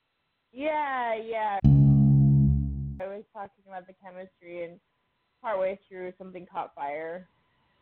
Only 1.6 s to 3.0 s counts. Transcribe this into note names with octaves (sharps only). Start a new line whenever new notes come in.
C#2